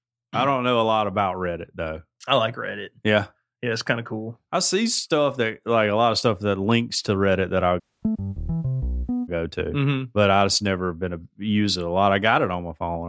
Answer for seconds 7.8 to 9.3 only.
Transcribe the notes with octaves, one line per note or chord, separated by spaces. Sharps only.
A3
G2
D#1
E3
C3
B1
B3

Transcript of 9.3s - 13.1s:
go to, hmm but I just never been a use it a lot. I got it on my phone.